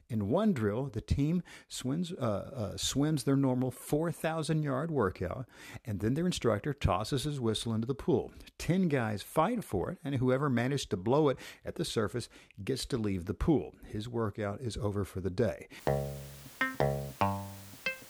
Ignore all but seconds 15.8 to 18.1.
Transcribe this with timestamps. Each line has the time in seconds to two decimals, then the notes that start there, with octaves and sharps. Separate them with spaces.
15.87 C#2
16.61 C4
16.80 C#2
17.21 G2
17.86 C5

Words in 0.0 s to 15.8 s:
In one drill, the team swims, uh, uh, swims their normal 4,000 yard workout, and then their instructor tosses his whistle into the pool. 10 guys fight for it, and whoever manages to blow it at the surface gets to leave the pool. His workout is over for the day.